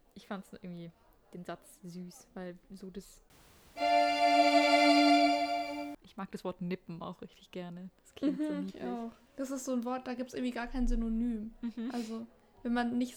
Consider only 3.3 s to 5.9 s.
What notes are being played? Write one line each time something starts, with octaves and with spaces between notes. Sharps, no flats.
D4 F5 D7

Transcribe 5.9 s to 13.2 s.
Ich mag das Wort nippen auch richtig gerne. Das klingt so Mhm, niedlich. ich auch. Das ist so ein Wort, da gibt es irgendwie gar kein Synonym. Mhm. Also, wenn man nicht